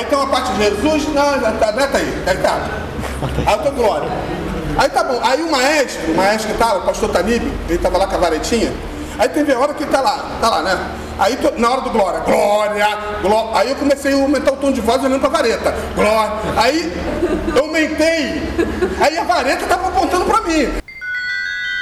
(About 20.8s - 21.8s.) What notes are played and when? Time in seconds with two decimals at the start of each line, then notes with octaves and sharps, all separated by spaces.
20.88 C7
21.01 F#6
21.15 B6
21.29 G6
21.46 G#6
21.64 G7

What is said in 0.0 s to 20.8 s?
Aí tem uma parte de Jesus. Não, já tá, neta aí. Aí tá. Aí eu tô glória. Aí tá bom. Aí o maestro, o maestro que tava, o pastor Tanib, ele tava lá com a varetinha. Aí teve a hora que tá lá, tá lá, né? Aí na hora do glória, glória, glória. Aí eu comecei a aumentar o tom de voz olhando pra vareta. Glória. Aí eu aumentei. Aí a vareta tava apontando pra mim.